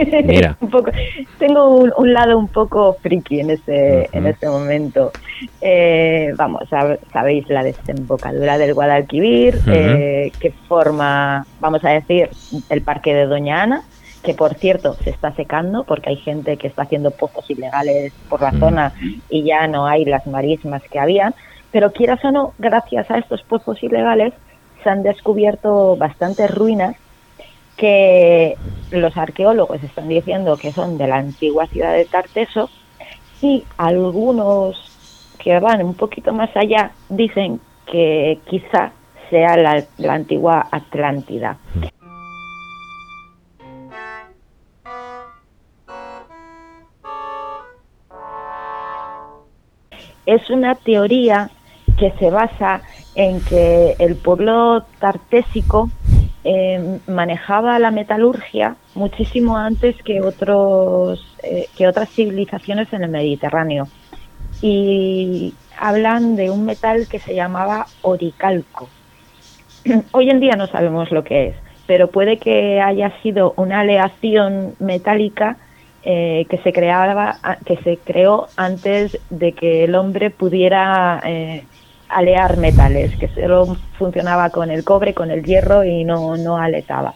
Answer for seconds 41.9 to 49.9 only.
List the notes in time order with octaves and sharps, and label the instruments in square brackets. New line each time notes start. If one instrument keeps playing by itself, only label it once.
[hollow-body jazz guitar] F3 [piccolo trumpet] D6
[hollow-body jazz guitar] C3 C4 A#4
[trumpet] A3 [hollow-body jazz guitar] F#4 [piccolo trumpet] E5
[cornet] B3 [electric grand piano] F5 D6 B6
[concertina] A#3 C#4 F#4 B4 E6 F#6
E4
C#4 G#4 A4 C#5 D5
B4
[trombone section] D3 F#3 A3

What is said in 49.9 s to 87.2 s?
Es una teoría que se basa en que el pueblo tartésico eh, manejaba la metalurgia muchísimo antes que otros eh, que otras civilizaciones en el Mediterráneo y hablan de un metal que se llamaba oricalco. Hoy en día no sabemos lo que es, pero puede que haya sido una aleación metálica eh, que se creaba que se creó antes de que el hombre pudiera alear metales, que solo funcionaba con el cobre, con el hierro y no, no aletaba,